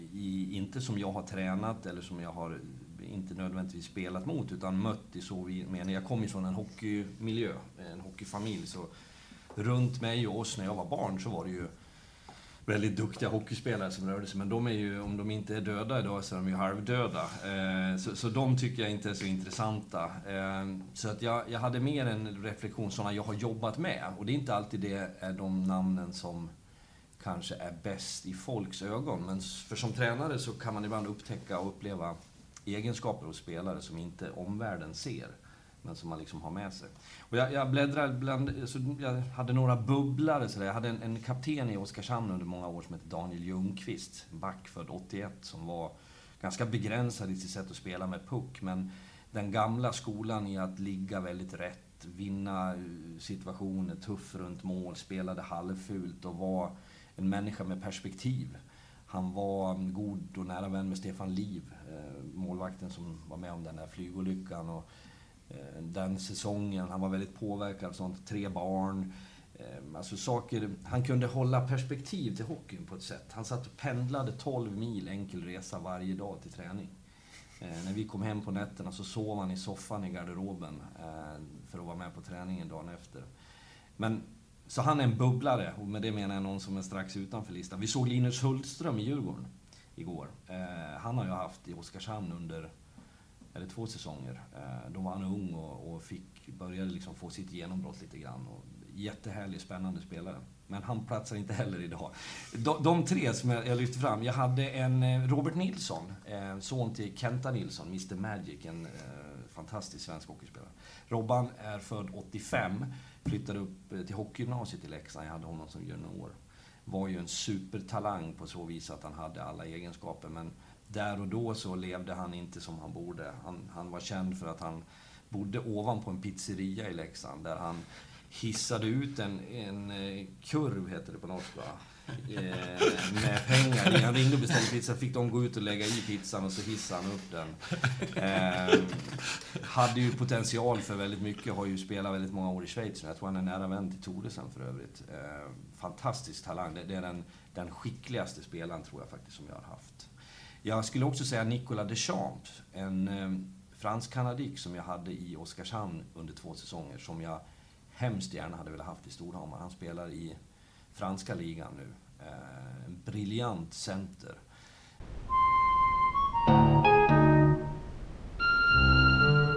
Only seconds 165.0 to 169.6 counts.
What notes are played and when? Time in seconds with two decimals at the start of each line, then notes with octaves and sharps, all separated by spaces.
165.30 C6
166.14 C#6
166.33 A#5
166.47 D2 A2 F#5
166.85 G#4 G#5
167.09 D2 D#4
168.40 F6
168.72 C2
169.22 D3